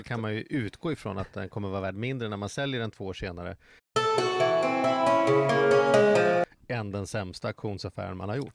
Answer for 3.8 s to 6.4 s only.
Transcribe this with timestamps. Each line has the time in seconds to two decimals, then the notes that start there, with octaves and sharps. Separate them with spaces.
3.96 A4
4.18 F#4
4.40 E3
4.63 C4
4.84 E4
5.06 C#4
5.27 C#3
5.49 A#3
5.71 C#4
5.94 G#3
6.15 F3